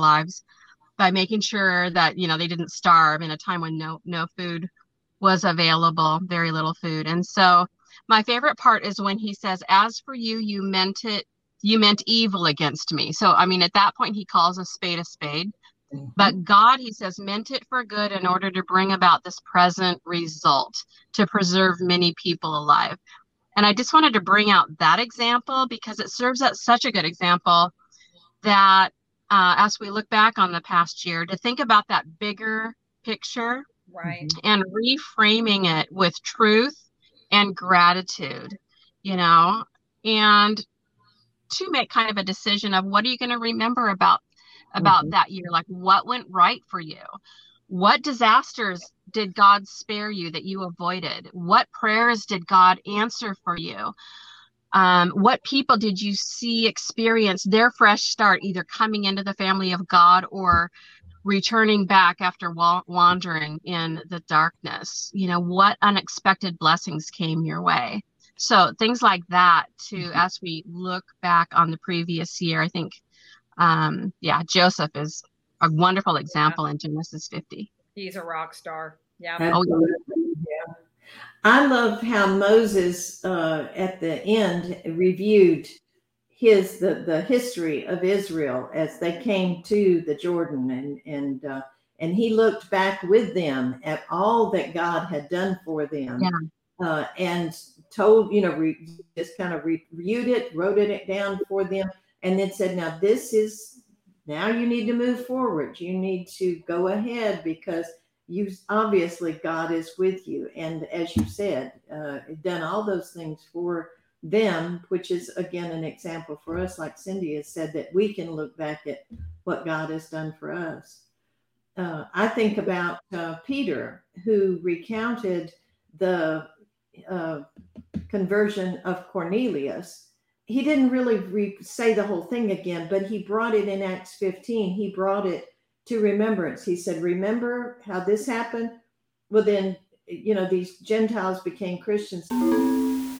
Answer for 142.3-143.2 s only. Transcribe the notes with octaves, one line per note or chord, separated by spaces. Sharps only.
B3
E4
C4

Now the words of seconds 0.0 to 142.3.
lives by making sure that you know they didn't starve in a time when no no food was available, very little food. And so my favorite part is when he says, "As for you, you meant it you meant evil against me. So, I mean, at that point, he calls a spade a spade. Mm-hmm. But God, he says, meant it for good in order to bring about this present result to preserve many people alive. And I just wanted to bring out that example because it serves as such a good example that uh, as we look back on the past year, to think about that bigger picture right. and reframing it with truth and gratitude you know? And to make kind of a decision of what are you going to remember about about mm-hmm. that year? Like what went right for you what disasters did god spare you that you avoided? What prayers did god answer for you? Um, what people did you see experience their fresh start either coming into the family of god or returning back after wa- wandering in the darkness? You know what unexpected blessings came your way? So things like that to mm-hmm. as we look back on the previous year i think um yeah joseph is a wonderful example yeah. in genesis 50 he's a rock star. Yeah. Oh, yeah. i love how moses uh, at the end reviewed his the, the history of israel as they came to the jordan and and uh, and he looked back with them at all that god had done for them. Yeah. Uh, and told, you know, re, just kind of reviewed it, wrote it down for them, and then said, now this is, now you need to move forward. You need to go ahead because you obviously God is with you. And as you said, uh, done all those things for them, which is again an example for us, like Cindy has said, that we can look back at what God has done for us. Uh, I think about uh, Peter, who recounted the uh, conversion of Cornelius, he didn't really re- say the whole thing again, but he brought it in Acts 15. He brought it to remembrance. He said, Remember how this happened? Well, then, you know, these Gentiles became Christians.